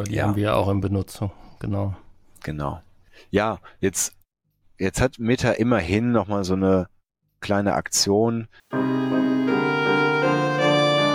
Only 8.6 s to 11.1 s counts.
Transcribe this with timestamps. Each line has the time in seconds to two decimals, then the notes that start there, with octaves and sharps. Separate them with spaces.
8.73 C3 G3 C4 D#4 G#4
9.10 C3 G3 C4 D#4
9.47 D3 G3 A#3 A#4
9.85 D3 G3 A#3
10.23 D3 F3 A#3 C5
10.60 D3 F3 A#3 D5
10.98 G#3 D4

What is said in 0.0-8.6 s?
die ja. haben wir auch in Benutzung, genau. Genau. Ja, jetzt, jetzt hat Meta immerhin nochmal so eine kleine Aktion